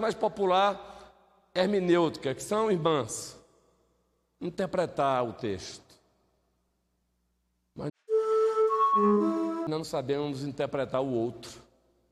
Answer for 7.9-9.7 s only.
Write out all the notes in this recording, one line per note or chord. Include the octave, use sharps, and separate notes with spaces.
A4
C#6
G#3
E4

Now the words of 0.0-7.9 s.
mais popular, hermenêutica, que são irmãs. Interpretar o texto. Mas